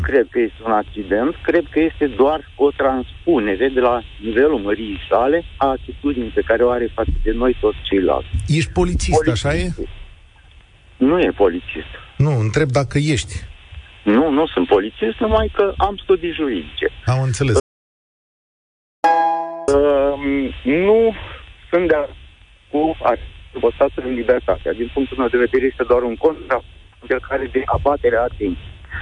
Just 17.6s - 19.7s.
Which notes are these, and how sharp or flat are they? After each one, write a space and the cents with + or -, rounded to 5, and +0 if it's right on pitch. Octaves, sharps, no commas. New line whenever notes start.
E3 +20 G#5 -25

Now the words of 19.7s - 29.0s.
Uh, nu sunt de cu statul în libertatea. Din punctul meu de vedere este doar un contra încercare de abatere a atenției.